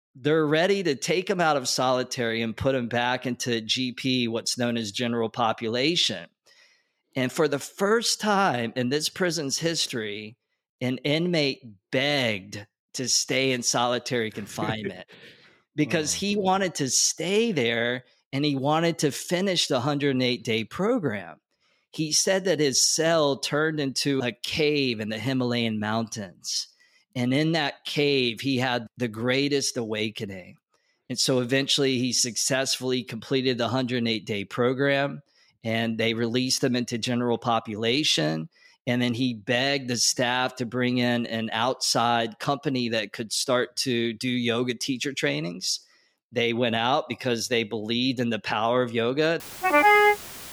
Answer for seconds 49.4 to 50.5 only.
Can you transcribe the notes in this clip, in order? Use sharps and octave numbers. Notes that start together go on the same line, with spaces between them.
F#4
D4
G#4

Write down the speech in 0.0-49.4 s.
They're ready to take him out of solitary and put him back into GP, what's known as general population. And for the first time in this prison's history, an inmate begged to stay in solitary confinement because oh. he wanted to stay there and he wanted to finish the 108 day program. He said that his cell turned into a cave in the Himalayan mountains. And in that cave, he had the greatest awakening. And so eventually he successfully completed the 108 day program and they released him into general population. And then he begged the staff to bring in an outside company that could start to do yoga teacher trainings. They went out because they believed in the power of yoga.